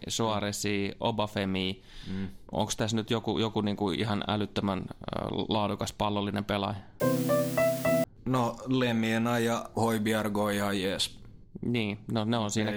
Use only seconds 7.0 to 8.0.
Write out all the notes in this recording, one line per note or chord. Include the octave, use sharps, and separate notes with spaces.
C3 E3 B3 E4 B4 C5
D5
E5
C3 E3 B3 E4 E5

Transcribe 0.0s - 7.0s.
Suaresi, Obafemi. Mm. Onko tässä nyt joku, joku niin kuin ihan älyttömän laadukas pallollinen pelaaja?